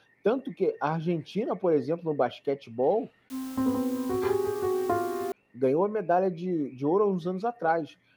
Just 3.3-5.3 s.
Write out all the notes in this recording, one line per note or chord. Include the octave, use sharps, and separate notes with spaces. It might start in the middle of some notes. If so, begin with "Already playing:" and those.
Already playing: C4
C4
B3
C4
F#4
G4
G#4
G#4
F#4
F4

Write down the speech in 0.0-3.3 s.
Tanto que a Argentina, por exemplo, no basquetebol,